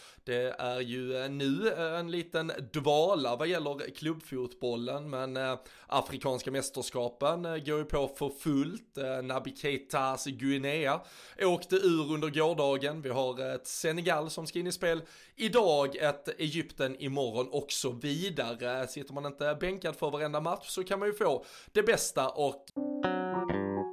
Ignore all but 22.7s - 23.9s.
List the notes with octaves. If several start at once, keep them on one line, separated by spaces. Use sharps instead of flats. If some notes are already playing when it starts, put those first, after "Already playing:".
C4 D4
F#3
F3 A#5 D6
E2 G2
F#4 G#5